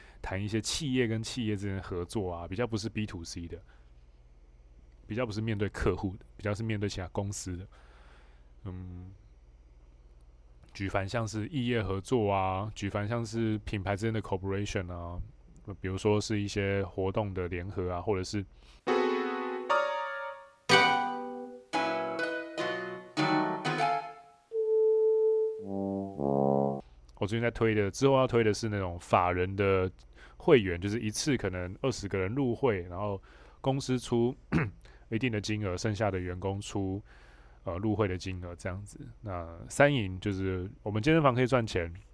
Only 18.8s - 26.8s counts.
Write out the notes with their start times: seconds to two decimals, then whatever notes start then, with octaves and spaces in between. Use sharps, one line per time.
18.87 B3 C4 F#4 G#4 A4 B4
19.69 C#5 D5 A#5 C#6 D#6 F6
20.69 B3 G4 F#5
21.73 A#2 F#3 C#4 E4 B4 G#5
22.19 B4 D#5
22.58 B2 F#3 F4 D#5
23.17 D#3 F#3 G3 A3 D#4
23.65 D#3 B3 C4 F4 G#4
23.78 A4 F5 G5 G#5
24.54 A4
25.62 G2
26.18 C#2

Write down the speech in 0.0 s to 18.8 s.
谈一些企业跟企业之间的合作啊，比较不是 B to C 的，比较不是面对客户的，比较是面对其他公司的。嗯，举凡像是异业合作啊，举凡像是品牌之间的 cooperation 啊。比如说是一些活动的联合啊，或者是